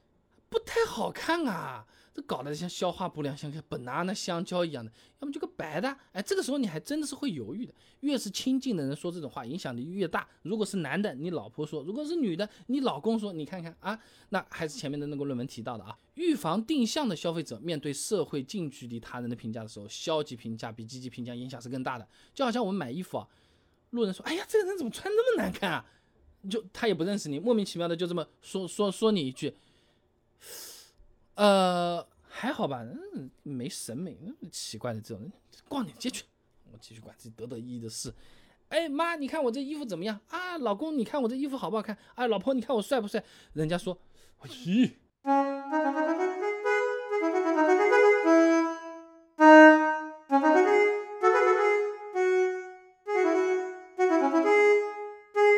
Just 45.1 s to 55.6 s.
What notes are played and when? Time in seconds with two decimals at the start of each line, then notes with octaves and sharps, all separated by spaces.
45.26 C#4
45.72 D#4
45.84 C#4
45.95 D#4
46.07 E4
46.18 F#4
46.42 G#4
46.65 G#4 B4
47.11 G#4
47.22 E4
47.33 F#4
47.45 E4
47.56 D#4
47.68 F#4
47.79 G#4
47.91 G#4 B4
48.02 G#4
48.25 E4
49.40 D#4
50.31 C#4
50.43 D#4
50.55 F#4
50.65 G#4
51.23 F#4 A4
51.34 G#4 B4
51.46 F#4 A4
51.57 G#4
52.15 F#4
53.07 G#4
53.15 F#4
53.24 E4
53.32 F#4
53.99 F#4
54.10 E4
54.21 C#4
54.33 E4
54.44 G#4
55.36 G#4